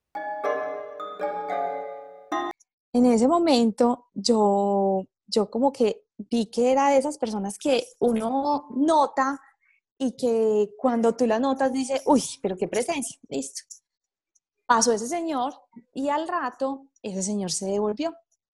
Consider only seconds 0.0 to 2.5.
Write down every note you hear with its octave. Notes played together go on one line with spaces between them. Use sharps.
D#5 G#5
G#4 A#4 D5 D#5 F#5 C6
D#6
A4 D5 G#5
A4 C#5 F5 F#5 G#5
D4 F4 E5 F#5 C6 D#6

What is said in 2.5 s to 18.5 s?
En ese momento yo, yo como que vi que era de esas personas que uno nota y que cuando tú la notas dice, uy, pero qué presencia, listo. Pasó ese señor y al rato ese señor se devolvió